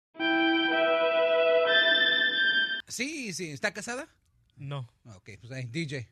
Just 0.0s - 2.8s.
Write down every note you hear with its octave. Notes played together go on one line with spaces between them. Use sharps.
E4 G5
B4 E5
G6 A6
G6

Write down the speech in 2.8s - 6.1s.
Sí, sí. ¿Está casada? No. Ok, pues ahí, DJ.